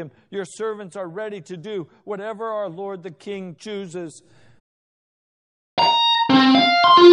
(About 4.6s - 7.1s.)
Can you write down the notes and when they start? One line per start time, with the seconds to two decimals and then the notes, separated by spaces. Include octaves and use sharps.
5.79 A#5
6.30 C4
6.55 F5
6.84 C6
6.97 F4